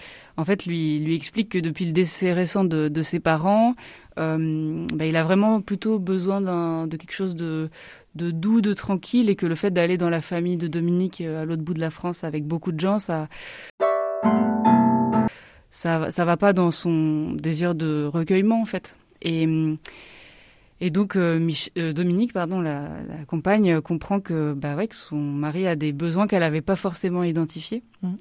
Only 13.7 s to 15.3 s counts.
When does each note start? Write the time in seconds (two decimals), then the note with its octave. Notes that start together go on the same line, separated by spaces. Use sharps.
13.80 G4 B4 D5 E5 C#6
14.22 G2 A#2 A3 F#5 C6
14.36 B3
14.65 G2 C3 A#3 E4 G#5 A5
15.12 E2 A2 C3 A3 E6